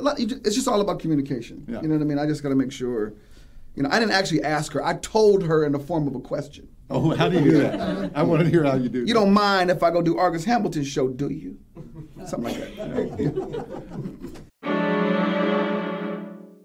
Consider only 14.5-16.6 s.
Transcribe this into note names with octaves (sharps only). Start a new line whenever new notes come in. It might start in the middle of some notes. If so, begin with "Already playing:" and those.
F3 F#3 G#3 D4 E4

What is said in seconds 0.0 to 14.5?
lot, you just, it's just all about communication. Yeah. You know what I mean? I just got to make sure. You know, I didn't actually ask her. I told her in the form of a question. Oh, how do you do that? I want to hear how you do You that. don't mind if I go do Argus Hamilton's show, do you? Something like that.